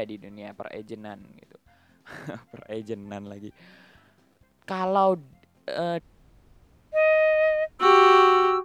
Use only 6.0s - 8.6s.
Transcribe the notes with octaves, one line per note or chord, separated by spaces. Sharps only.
D#5
F#4 G4 E6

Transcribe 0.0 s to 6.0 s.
di dunia peragenan gitu. peragenan lagi. Kalau uh,